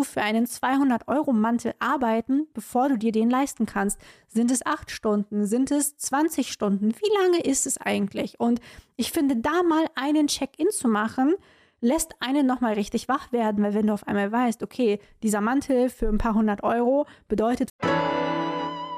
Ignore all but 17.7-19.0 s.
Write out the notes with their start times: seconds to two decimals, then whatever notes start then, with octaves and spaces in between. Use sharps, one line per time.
17.83 F2 E3 D4 A4 C#5 B5